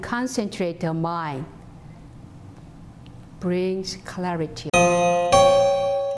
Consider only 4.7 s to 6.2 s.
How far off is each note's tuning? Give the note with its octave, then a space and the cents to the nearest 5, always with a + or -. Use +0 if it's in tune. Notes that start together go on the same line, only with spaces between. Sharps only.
F3 +0 D#6 +10
C#5 +5 G5 +0 C#6 +0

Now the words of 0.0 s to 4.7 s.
concentrate the mind brings clarity